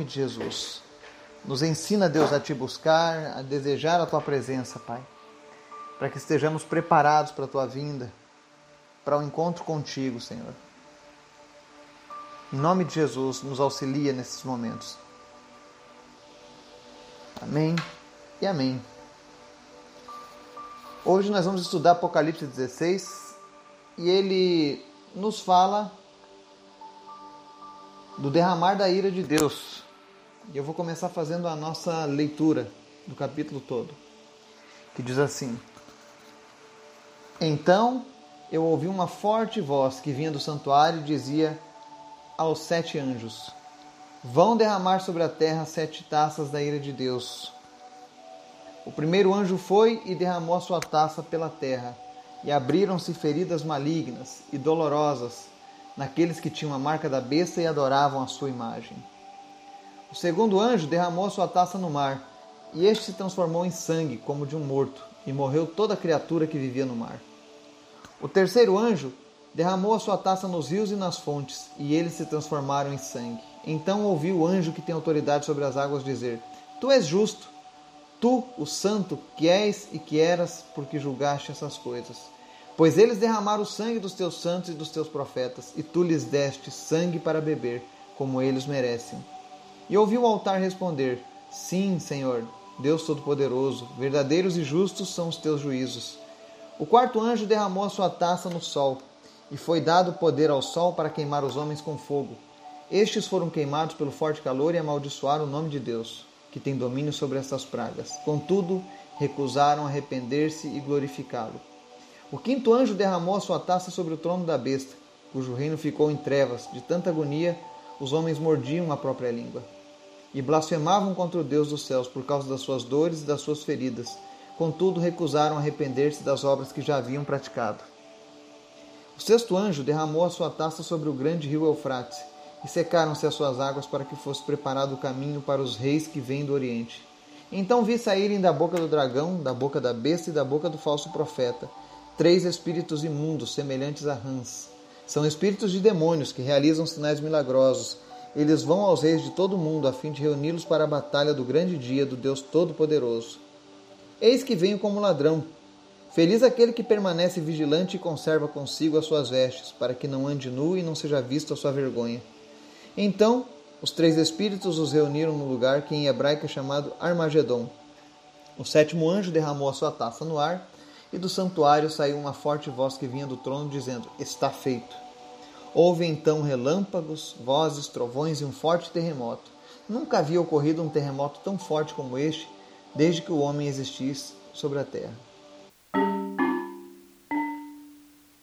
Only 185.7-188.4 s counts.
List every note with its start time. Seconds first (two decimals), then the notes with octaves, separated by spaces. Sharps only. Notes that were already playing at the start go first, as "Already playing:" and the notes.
185.94 G3 C#4 G4 G#4
186.39 C4 C#4 D#4 F4
187.31 D4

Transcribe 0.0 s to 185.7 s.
de Jesus. Nos ensina, Deus, a te buscar, a desejar a tua presença, Pai, para que estejamos preparados para a tua vinda, para o um encontro contigo, Senhor. Em nome de Jesus, nos auxilia nesses momentos. Amém e amém. Hoje nós vamos estudar Apocalipse 16 e ele nos fala do derramar da ira de Deus. E eu vou começar fazendo a nossa leitura do capítulo todo, que diz assim: Então eu ouvi uma forte voz que vinha do santuário e dizia aos sete anjos: Vão derramar sobre a terra sete taças da ira de Deus. O primeiro anjo foi e derramou a sua taça pela terra, e abriram-se feridas malignas e dolorosas naqueles que tinham a marca da besta e adoravam a sua imagem. O segundo anjo derramou a sua taça no mar, e este se transformou em sangue, como de um morto, e morreu toda criatura que vivia no mar. O terceiro anjo derramou a sua taça nos rios e nas fontes, e eles se transformaram em sangue. Então ouviu o anjo que tem autoridade sobre as águas dizer: Tu és justo, tu, o santo, que és e que eras, porque julgaste essas coisas. Pois eles derramaram o sangue dos teus santos e dos teus profetas, e tu lhes deste sangue para beber, como eles merecem. E ouviu o altar responder: Sim, Senhor, Deus Todo-Poderoso, verdadeiros e justos são os teus juízos. O quarto anjo derramou a sua taça no sol e foi dado poder ao sol para queimar os homens com fogo. Estes foram queimados pelo forte calor e amaldiçoaram o nome de Deus, que tem domínio sobre estas pragas. Contudo, recusaram arrepender-se e glorificá-lo. O quinto anjo derramou a sua taça sobre o trono da besta, cujo reino ficou em trevas. De tanta agonia, os homens mordiam a própria língua. E blasfemavam contra o Deus dos céus por causa das suas dores e das suas feridas. Contudo, recusaram arrepender-se das obras que já haviam praticado. O sexto anjo derramou a sua taça sobre o grande rio Eufrates, e secaram-se as suas águas para que fosse preparado o caminho para os reis que vêm do Oriente. Então vi saírem da boca do dragão, da boca da besta e da boca do falso profeta três espíritos imundos, semelhantes a rãs. São espíritos de demônios que realizam sinais milagrosos. Eles vão aos reis de todo o mundo a fim de reuni-los para a batalha do grande dia do Deus Todo-Poderoso. Eis que venho como ladrão. Feliz aquele que permanece vigilante e conserva consigo as suas vestes, para que não ande nu e não seja visto a sua vergonha. Então os três espíritos os reuniram no lugar que em hebraico é chamado Armagedon. O sétimo anjo derramou a sua taça no ar, e do santuário saiu uma forte voz que vinha do trono, dizendo: Está feito. Houve então relâmpagos, vozes, trovões e um forte terremoto. Nunca havia ocorrido um terremoto tão forte como este, desde que o homem existisse sobre a terra.